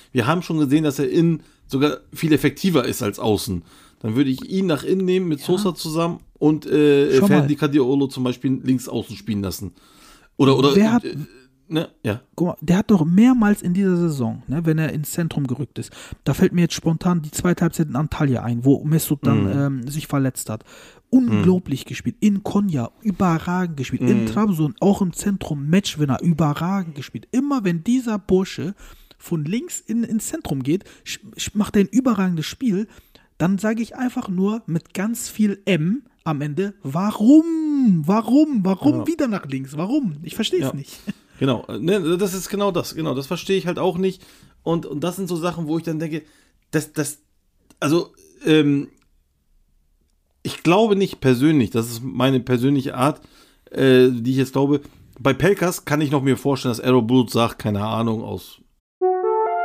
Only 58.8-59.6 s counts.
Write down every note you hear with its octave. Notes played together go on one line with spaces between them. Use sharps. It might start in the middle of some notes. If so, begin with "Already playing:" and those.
F#4
A4
F5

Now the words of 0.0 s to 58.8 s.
Wir haben schon gesehen, dass er innen sogar viel effektiver ist als außen. Dann würde ich ihn nach innen nehmen mit Sosa zusammen und äh. Ferdi Kadiolo zum Beispiel links außen spielen lassen. Oder, oder Wer hat- äh, ne, ja. guck mal, der hat doch mehrmals in dieser Saison, ne, wenn er ins Zentrum gerückt ist, da fällt mir jetzt spontan die zweite Halbzeit in Antalya ein, wo Mesut dann Mhm. ähm, sich verletzt hat. Unglaublich gespielt. In Konya überragend gespielt. In Mhm. Trabzon auch im Zentrum Matchwinner überragend gespielt. Immer wenn dieser Bursche von links in, ins Zentrum geht, macht er ein überragendes Spiel. Dann sage ich einfach nur mit ganz viel M am Ende, warum? Warum? Warum Ja. wieder nach links? Warum? Ich verstehe es Ja. nicht. Genau, ne, das ist genau das, genau, das verstehe ich halt auch nicht. Und, und das sind so Sachen, wo ich dann denke, das, das, also, ähm, ich glaube nicht persönlich, das ist meine persönliche Art, äh, die ich jetzt glaube. Bei Pelkas kann ich noch mir vorstellen, dass Arrow Bull sagt, keine Ahnung, aus